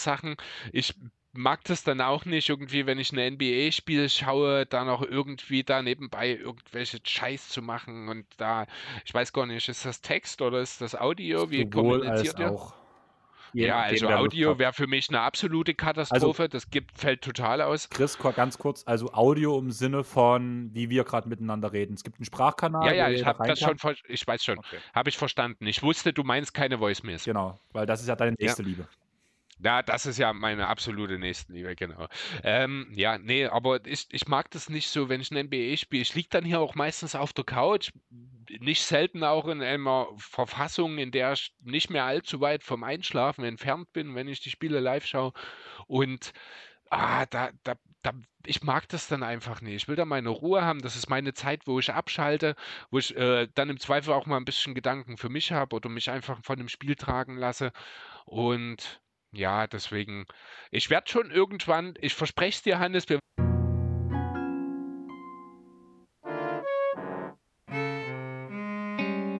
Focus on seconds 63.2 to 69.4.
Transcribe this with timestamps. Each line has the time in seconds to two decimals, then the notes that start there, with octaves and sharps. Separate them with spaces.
63.38 F2 B2 F#3 A#3
64.10 B3 C#4 B4 F#5 G#5
64.34 F4 F6 G#6 E7
65.09 C6
66.25 D3 D#3 A#3 D4 E4 F4
66.63 C#5
66.94 C2 F#2 D3 E3 F#3 G#3
67.69 C#3 A4
68.05 C3
68.51 G#3
68.99 G3 C#4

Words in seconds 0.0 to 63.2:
Sachen. Ich mag das dann auch nicht irgendwie, wenn ich ein NBA-Spiel schaue, da noch irgendwie da nebenbei irgendwelche Scheiß zu machen und da, ich weiß gar nicht, ist das Text oder ist das Audio? Wie Sowohl kommuniziert ihr? auch. Ja, also Audio wäre für mich eine absolute Katastrophe. Das gibt, fällt total aus. Chris, ganz kurz, also Audio im Sinne von, wie wir gerade miteinander reden. Es gibt einen Sprachkanal. Ja, ja, ich habe das schon, ich weiß schon. Okay. habe ich verstanden. Ich wusste, du meinst keine Voicemails. Genau, weil das ist ja deine Ja. nächste Liebe. Ja, das ist ja meine absolute Nächstenliebe, genau. Ähm, ja, nee, aber ich, ich mag das nicht so, wenn ich ein NBA spiele. Ich liege dann hier auch meistens auf der Couch, nicht selten auch in einer Verfassung, in der ich nicht mehr allzu weit vom Einschlafen entfernt bin, wenn ich die Spiele live schaue. Und ah, da, da, da, ich mag das dann einfach nicht. Ich will da meine Ruhe haben. Das ist meine Zeit, wo ich abschalte, wo ich äh, dann im Zweifel auch mal ein bisschen Gedanken für mich habe oder mich einfach von dem Spiel tragen lasse. Und Ja, deswegen, ich werde schon irgendwann, ich verspreche es dir, Hannes, wir